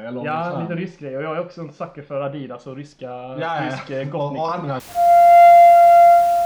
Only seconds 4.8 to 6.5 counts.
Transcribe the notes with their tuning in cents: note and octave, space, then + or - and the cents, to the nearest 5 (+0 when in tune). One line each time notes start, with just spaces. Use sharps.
F5 -20